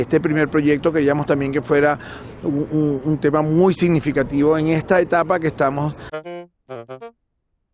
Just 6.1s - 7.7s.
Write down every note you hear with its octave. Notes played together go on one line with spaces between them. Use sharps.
D#3
F3
C3
A#2
C3
A#3